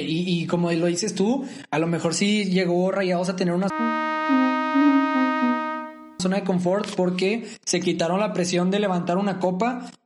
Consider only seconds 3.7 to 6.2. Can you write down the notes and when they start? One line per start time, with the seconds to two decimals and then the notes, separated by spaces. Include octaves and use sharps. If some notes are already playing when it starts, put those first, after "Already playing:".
Already playing: D#4
3.79 A#3
4.29 C#4
4.33 C4
4.73 C#4
4.81 D4
4.88 C#4
5.14 C4
5.41 B3